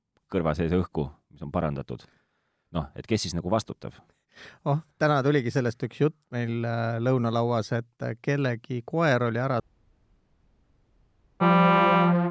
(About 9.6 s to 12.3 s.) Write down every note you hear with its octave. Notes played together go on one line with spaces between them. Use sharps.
F3 G3